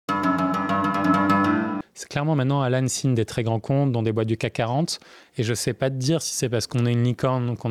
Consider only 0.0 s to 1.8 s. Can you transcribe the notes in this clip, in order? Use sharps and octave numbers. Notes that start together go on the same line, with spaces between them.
G2
F#2
F#2
G2
G2
G2
G2
F#2
G2
G2
A2